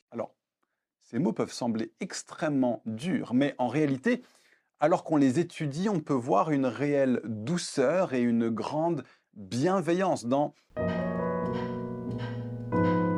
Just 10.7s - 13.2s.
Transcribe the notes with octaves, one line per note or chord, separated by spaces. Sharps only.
F#2 F3 A#3 D#5
C#5
C#5
B4
B2 F#3 A#3
A#2 G#3 B3
G#2 F3 G#3 B3 B4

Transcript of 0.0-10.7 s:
Alors, ces mots peuvent sembler extrêmement durs, mais en réalité, alors qu'on les étudie, on peut voir une réelle douceur et une grande bienveillance dans